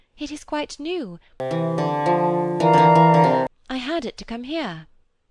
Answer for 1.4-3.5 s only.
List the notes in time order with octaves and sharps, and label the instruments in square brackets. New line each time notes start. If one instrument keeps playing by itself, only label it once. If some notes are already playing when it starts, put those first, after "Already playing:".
Already playing: [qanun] C3
E3
D3
F3
[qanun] E3 [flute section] A#4 D5 F5 A#5
[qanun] D3 E3
E3
D3
C3